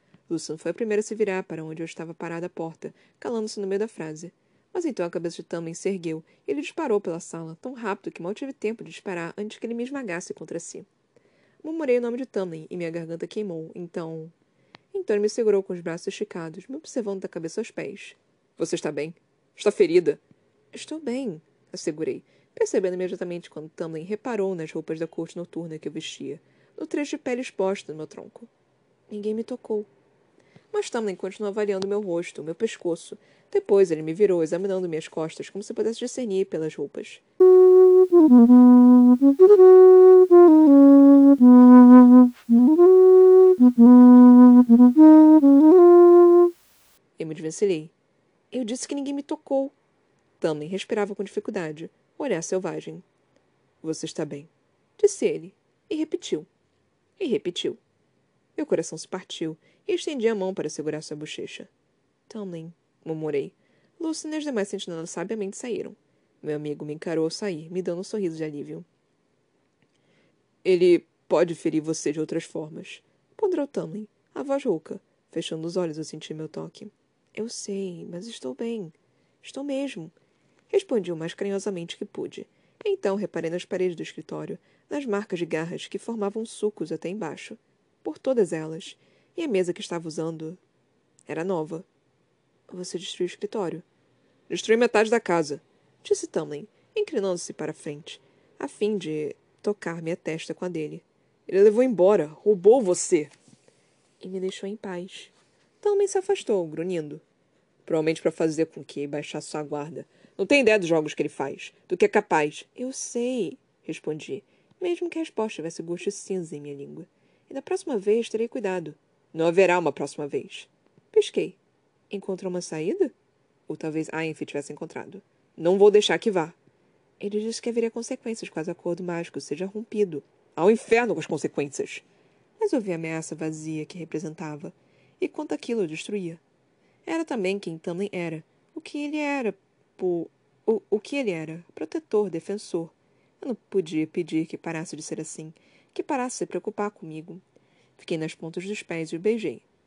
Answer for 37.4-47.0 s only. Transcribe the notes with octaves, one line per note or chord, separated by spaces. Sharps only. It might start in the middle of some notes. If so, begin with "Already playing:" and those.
Already playing: F#4
F4
D#4
B3
A#3
B3
C#4
F#4
G#4
F#4
F4
D#4
C#4
B3
A#3
B3
D#4
F4
F#4
B3
A#3
B3
A#3
B3
D#4
C#4
D#4
F#4
F4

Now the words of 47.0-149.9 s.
Eu me desvencilhei. Eu disse que ninguém me tocou. Tamlin respirava com dificuldade, olhar selvagem. Você está bem, disse ele, e repetiu. E repetiu. Meu coração se partiu e estendi a mão para segurar sua bochecha. Tomlin, murmurei. Lucy e as demais sentinelas sabiamente saíram. Meu amigo me encarou ao sair, me dando um sorriso de alívio. Ele pode ferir você de outras formas, ponderou Tamlin, a voz rouca. Fechando os olhos, eu senti meu toque. Eu sei, mas estou bem. Estou mesmo. Respondi o mais carinhosamente que pude, então reparei nas paredes do escritório, nas marcas de garras que formavam sulcos até embaixo, por todas elas, e a mesa que estava usando era nova. Você destruiu o escritório? Destruí metade da casa, disse Tamlin, inclinando-se para a frente, a fim de tocar minha testa com a dele. Ele levou embora, roubou você. E me deixou em paz. Tamlin se afastou, grunhindo. Provavelmente para fazer com que baixasse sua guarda. Não tem ideia dos jogos que ele faz, do que é capaz. Eu sei, respondi, mesmo que a resposta tivesse gosto cinza em minha língua. E da próxima vez terei cuidado. Não haverá uma próxima vez. Pisquei. Encontrou uma saída? Ou talvez Ainf tivesse encontrado. Não vou deixar que vá. Ele disse que haveria consequências caso o acordo mágico seja rompido. Ao inferno com as consequências! Mas ouvi a ameaça vazia que representava, e quanto aquilo o destruía. Era também quem Tamlin era, o que ele era, o, o que ele era, protetor, defensor. Eu não podia pedir que parasse de ser assim, que parasse de se preocupar comigo. Fiquei nas pontas dos pés e o beijei.